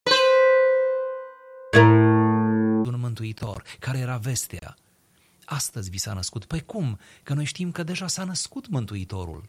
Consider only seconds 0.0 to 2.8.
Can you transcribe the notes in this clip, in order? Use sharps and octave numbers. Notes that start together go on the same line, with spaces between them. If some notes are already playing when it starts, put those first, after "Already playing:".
B4 C5
A2 E4 A#4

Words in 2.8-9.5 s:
un mântuitor, care era vestea, astăzi vi s-a născut. Păi cum? Că noi știm că deja s-a născut Mântuitorul,